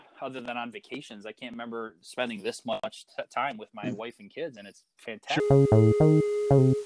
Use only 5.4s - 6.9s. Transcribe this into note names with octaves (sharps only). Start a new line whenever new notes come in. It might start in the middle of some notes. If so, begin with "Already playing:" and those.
Already playing: G#4
C#3
A2
D#3
C#3
C3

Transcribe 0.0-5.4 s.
other than on vacations, I can't remember spending this much t- time with my mm. wife and kids, and it's fantastic.